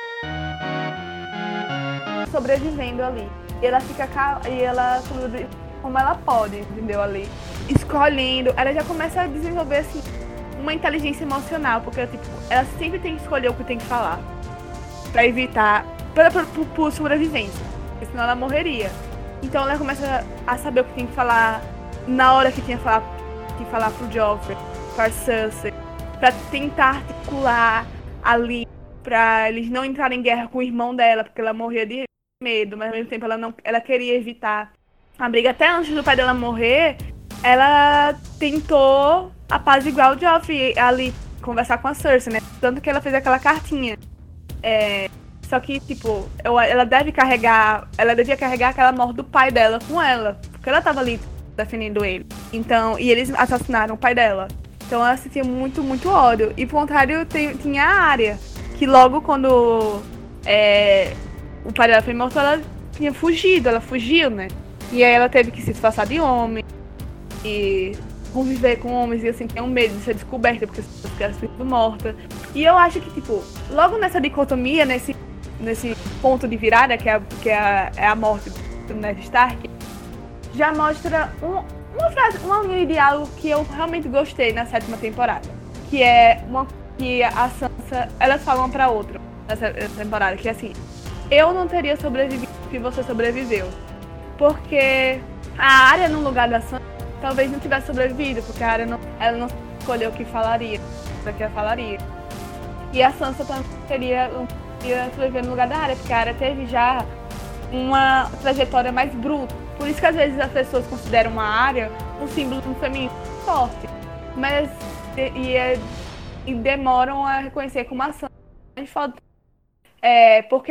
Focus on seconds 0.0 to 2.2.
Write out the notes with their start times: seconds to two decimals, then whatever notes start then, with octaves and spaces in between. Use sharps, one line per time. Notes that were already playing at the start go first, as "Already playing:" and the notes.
Already playing: A#4
0.23 D#2 F#5
0.60 D#3 F#3 A#3 C#4
0.96 F2
1.32 F3 G#3
1.69 C#3 F5
2.06 G#3 D#4